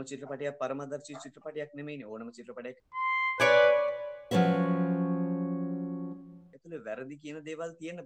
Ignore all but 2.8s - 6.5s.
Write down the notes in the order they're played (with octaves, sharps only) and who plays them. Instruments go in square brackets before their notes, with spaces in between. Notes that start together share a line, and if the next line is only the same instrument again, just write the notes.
[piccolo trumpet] C6
[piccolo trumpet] B4 [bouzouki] C#5 D5 G#5
[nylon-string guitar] F3 F#3 C#4 B4 E5